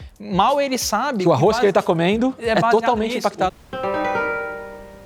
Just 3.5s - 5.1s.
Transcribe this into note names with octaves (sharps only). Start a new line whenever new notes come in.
C4
G3
D#4
B4
A#4